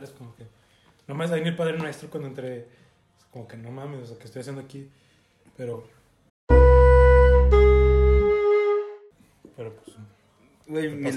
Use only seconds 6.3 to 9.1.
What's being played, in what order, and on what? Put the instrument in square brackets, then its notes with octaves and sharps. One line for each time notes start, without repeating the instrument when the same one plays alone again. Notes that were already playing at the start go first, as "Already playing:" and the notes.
[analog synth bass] C2 [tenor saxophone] B4
[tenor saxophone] G#4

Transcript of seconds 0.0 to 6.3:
Es como que. No me ni el padre nuestro cuando entré. Es como que no mames, o sea, ¿qué estoy haciendo aquí? Pero.